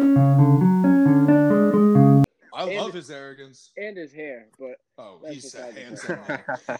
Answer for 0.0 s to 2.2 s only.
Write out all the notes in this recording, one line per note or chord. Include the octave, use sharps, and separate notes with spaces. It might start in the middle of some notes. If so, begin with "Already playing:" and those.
Already playing: C#4
C#3
D3
F#3
C#4
D3
D4
G#3
G#3
C#3